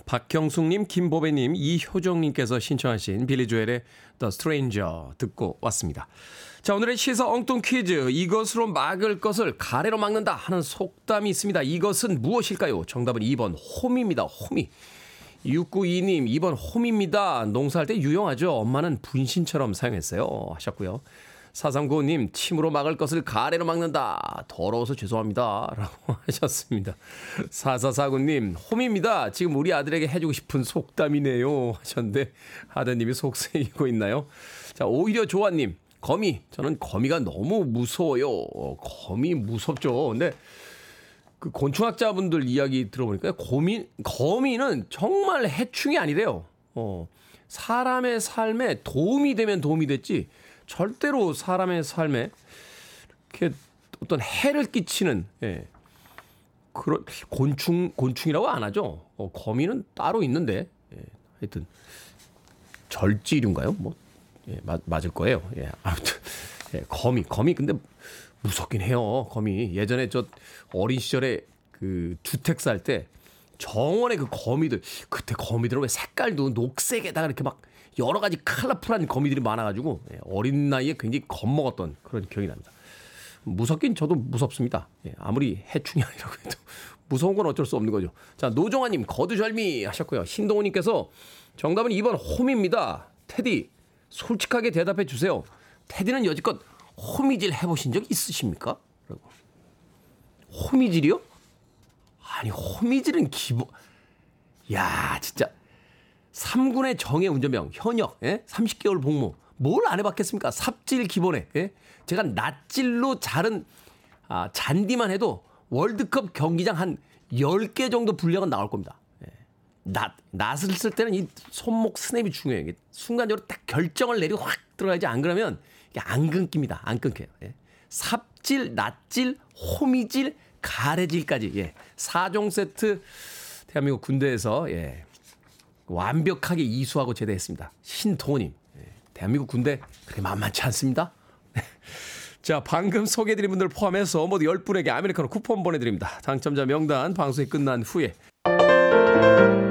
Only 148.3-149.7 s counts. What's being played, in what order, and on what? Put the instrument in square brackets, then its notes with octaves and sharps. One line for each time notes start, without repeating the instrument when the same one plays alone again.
[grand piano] F3 D5
D5
C4 C5
A3 A#4
A#4
A2
C5
G3 A#4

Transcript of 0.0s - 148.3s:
박경숙님, 김보배님, 이효정님께서 신청하신 빌리 조엘의 The Stranger 듣고 왔습니다. 자, 오늘의 시사 엉뚱 퀴즈. 이것으로 막을 것을 가래로 막는다 하는 속담이 있습니다. 이것은 무엇일까요? 정답은 2번 홈입니다. 홈이. 692님, 2번 홈입니다. 농사할 때 유용하죠. 엄마는 분신처럼 사용했어요. 하셨고요. 사삼구님, 침으로 막을 것을 가래로 막는다. 더러워서 죄송합니다. 라고 하셨습니다. 사사사구님, 홈입니다. 지금 우리 아들에게 해주고 싶은 속담이네요. 하셨는데, 아드님이 속쓰이고 있나요? 자, 오히려 조아님, 거미. 저는 거미가 너무 무서워요. 거미 무섭죠. 근데, 그 곤충학자분들 이야기 들어보니까 거미, 거미는 정말 해충이 아니래요. 어, 사람의 삶에 도움이 되면 도움이 됐지, 절대로 사람의 삶에 이렇게 어떤 해를 끼치는, 예. 그런, 곤충, 곤충이라고 안 하죠. 어, 거미는 따로 있는데, 예. 하여튼, 절지류인가요? 뭐, 예, 맞, 맞을 거예요. 예. 아무튼, 예, 거미, 거미, 근데 무섭긴 해요. 거미. 예전에 저 어린 시절에 그 주택 살 때 정원에 그 거미들 그때 거미들은 왜 색깔도 녹색에다가 이렇게 막 여러 가지 컬러풀한 거미들이 많아가지고 예, 어린 나이에 굉장히 겁먹었던 그런 기억이 납니다. 무섭긴 저도 무섭습니다. 예, 아무리 해충이 아니라고 해도 무서운 건 어쩔 수 없는 거죠. 자 노종아님 거두절미 하셨고요. 신동훈님께서 정답은 2번 홈입니다. 테디 솔직하게 대답해 주세요. 테디는 여지껏 호미질 해보신 적 있으십니까? 라고. 호미질이요? 아니, 호미질은 기본, 야 진짜. 3군의 정예 운전병, 현역, 예? 30개월 복무. 뭘 안 해봤겠습니까? 삽질 기본에, 예? 제가 낫질로 자른, 아, 잔디만 해도 월드컵 경기장 한 10개 정도 분량은 나올 겁니다. 예. 낫, 낫을 쓸 때는 이 손목 스냅이 중요해요. 순간적으로 딱 결정을 내리고 확 들어가야지 안 그러면 이게 안 끊깁니다. 안 끊겨요. 예. 삽질, 낫질, 호미질, 가래질까지 예. 4종 세트 대한민국 군대에서 예. 완벽하게 이수하고 제대했습니다. 신동호님. 예. 대한민국 군대 그렇게 만만치 않습니다. 자, 방금 소개해드린 분들 포함해서 모두 10분에게 아메리카노 쿠폰 보내드립니다. 당첨자 명단 방송이 끝난 후에